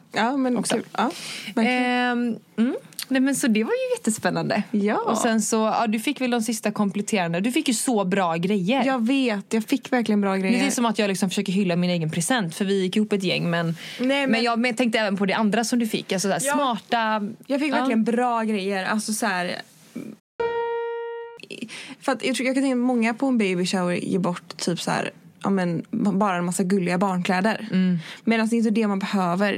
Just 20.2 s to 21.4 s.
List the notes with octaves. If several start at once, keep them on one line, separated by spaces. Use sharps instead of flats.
A#4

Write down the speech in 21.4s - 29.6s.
för att jag, tror, jag kan tänka mig många på en baby shower ger bort typ så här, ja, men, bara en massa gulliga barnkläder. Mm. Medan det är inte det man behöver.